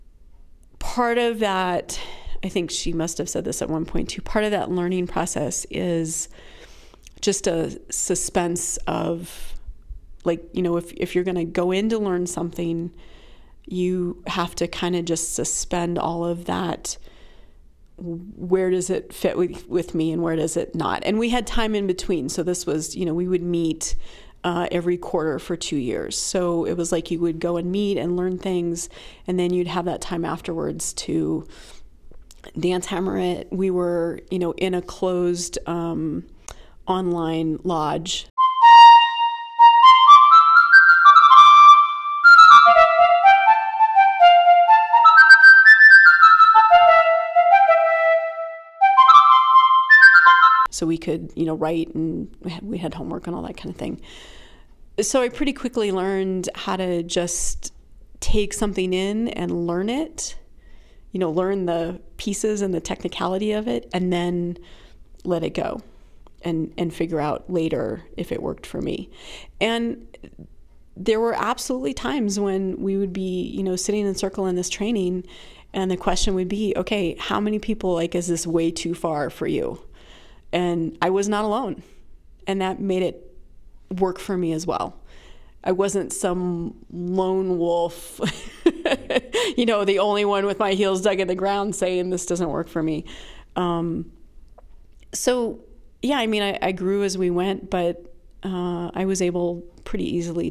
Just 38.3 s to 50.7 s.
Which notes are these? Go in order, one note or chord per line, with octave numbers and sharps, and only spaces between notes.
C6
A#5
A#5
C6
D6
E6
F6
G6
F6
D6
E6
D6
C6
D6
F6
E6
D6
F5
E5
F5
G5
A5
A5
G5
F5
F5
A5
A#5
E6
G6
G6
G6
A6
A6
G6
F6
E6
E6
A5
F5
E5
F5
G5
E5
E5
G5
C6
E6
D6
C6
C6
A6
G6
F6
C6
E6